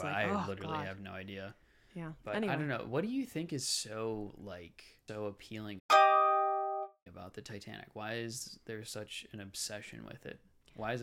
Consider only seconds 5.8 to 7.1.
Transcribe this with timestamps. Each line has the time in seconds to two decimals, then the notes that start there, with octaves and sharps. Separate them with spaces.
5.90 G4 D#5 D6 D#6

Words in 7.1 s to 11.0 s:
about the Titanic? Why is there such an obsession with it? Why is